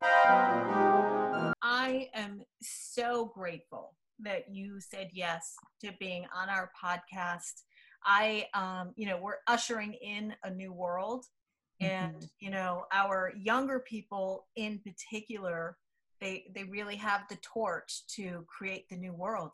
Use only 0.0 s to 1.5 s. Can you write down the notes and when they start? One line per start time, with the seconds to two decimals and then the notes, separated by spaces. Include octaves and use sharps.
0.02 C5 D#5 F5 G5 A#5 B5
0.26 F#3 B3 C4
0.45 A#2
0.67 G#3 D#4 G4
0.88 C3 G#3
1.33 B2 E3 A#3 F6